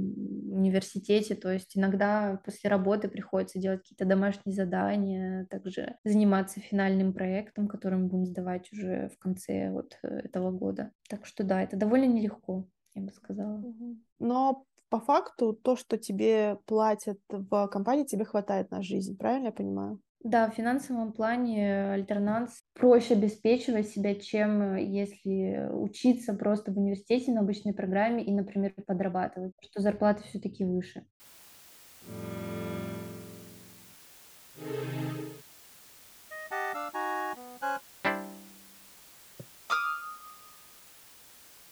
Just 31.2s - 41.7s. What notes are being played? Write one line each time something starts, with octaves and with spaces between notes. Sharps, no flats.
F2 A2 G3
C3 D#3 D#4 G#4 A4
D#5
G4 D#5 F#5 A5
D4 F5 E6
D#4 F#4 G#5 A#5
B3
C#4 C5 G#5 F#6
G3 D4 E4 C5 D5
D6 D#6 F6